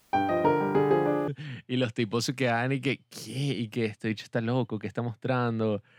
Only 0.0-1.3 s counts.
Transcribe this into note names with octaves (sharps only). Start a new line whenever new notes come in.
G2 G5
F3 D#5
D3 A#4
G3
D3 G#4
F3 G#4
D4